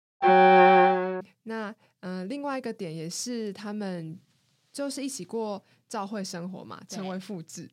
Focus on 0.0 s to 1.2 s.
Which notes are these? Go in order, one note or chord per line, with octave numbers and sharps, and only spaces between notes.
F#3 G5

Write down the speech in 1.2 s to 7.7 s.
那嗯，另外一个点也是他们。就是一起过教会生活嘛，成为复制。